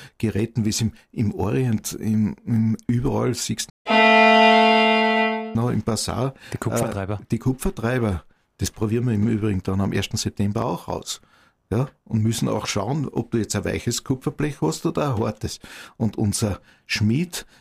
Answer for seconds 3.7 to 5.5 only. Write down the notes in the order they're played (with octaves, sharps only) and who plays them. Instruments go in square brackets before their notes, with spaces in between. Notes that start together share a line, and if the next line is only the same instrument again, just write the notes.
[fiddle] A3 F5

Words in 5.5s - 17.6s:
du noch im Bazar. Die Kupfertreiber. Äh, die Kupfertreiber. Das probieren wir im Übrigen dann am 1. September auch aus. Ja, und müssen auch schauen, ob du jetzt ein weiches Kupferblech hast oder ein hartes. Und unser Schmied